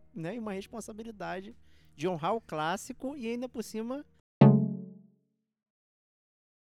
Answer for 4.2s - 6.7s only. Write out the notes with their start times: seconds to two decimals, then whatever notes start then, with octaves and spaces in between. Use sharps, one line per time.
4.41 C#3 F#3 G#3 A3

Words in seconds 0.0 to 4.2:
né, e uma responsabilidade de honrar o clássico e ainda por cima